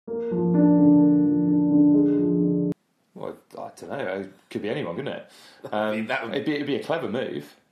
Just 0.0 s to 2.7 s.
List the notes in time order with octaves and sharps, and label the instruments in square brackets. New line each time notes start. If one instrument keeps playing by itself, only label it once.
[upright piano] A#3
F3
D4
D3
A#3
F3
D4
D3
G#3
F3
D3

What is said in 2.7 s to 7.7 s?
Well, I don't know. It could be anyone, couldn't it? Um, that would- it'd, be, it'd be a clever move.